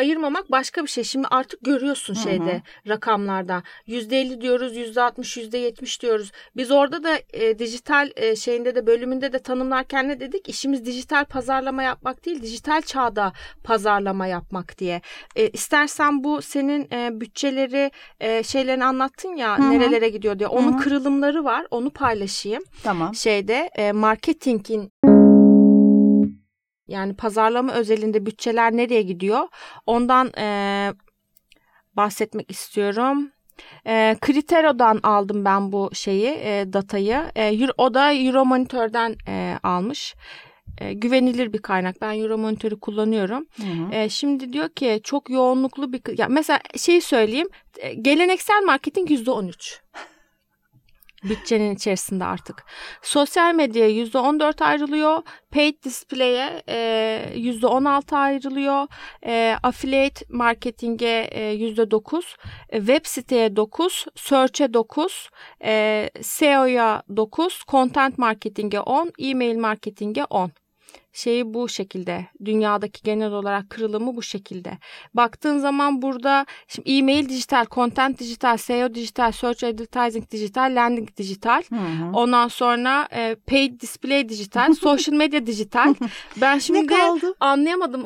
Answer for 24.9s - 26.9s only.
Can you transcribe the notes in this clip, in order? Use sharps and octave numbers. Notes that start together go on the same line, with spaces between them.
G#3 C#4